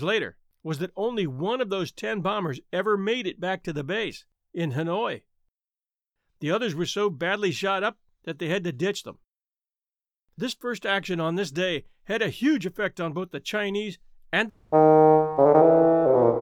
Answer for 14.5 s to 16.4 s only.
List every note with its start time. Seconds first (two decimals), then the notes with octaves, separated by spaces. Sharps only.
14.73 D#3
15.38 C#3
15.46 D3
15.54 D#3
15.62 E3
16.06 C3
16.15 B2
16.22 A#2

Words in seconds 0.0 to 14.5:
later was that only one of those 10 bombers ever made it back to the base in Hanoi. The others were so badly shot up that they had to ditch them. This first action on this day had a huge effect on both the Chinese and